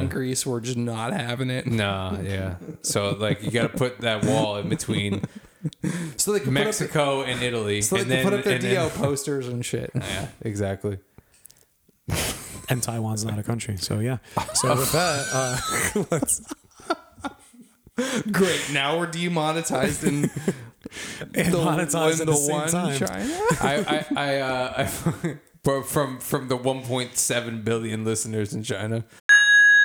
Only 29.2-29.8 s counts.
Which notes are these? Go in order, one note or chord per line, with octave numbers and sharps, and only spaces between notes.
G#6